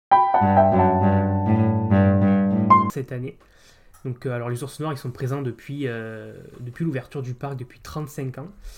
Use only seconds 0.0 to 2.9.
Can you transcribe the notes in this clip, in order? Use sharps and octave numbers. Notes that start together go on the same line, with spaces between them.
G5 B5
F#5 A5
G2
E5 G5
F#2
F#5 A5
G2
A2
G2
G2
A2
C6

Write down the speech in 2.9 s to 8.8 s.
cette année. Donc euh, alors les ours noirs, ils sont présents depuis, euh, l'ouverture du parc depuis 35 ans.